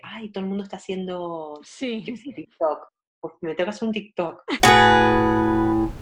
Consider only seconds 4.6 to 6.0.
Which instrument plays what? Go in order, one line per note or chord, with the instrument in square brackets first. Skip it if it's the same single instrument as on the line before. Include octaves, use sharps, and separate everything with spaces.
[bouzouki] A2 G#4 [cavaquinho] F#4 B4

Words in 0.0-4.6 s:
ay, todo el mundo está haciendo sí. TikTok, pues me tengo que hacer un TikTok.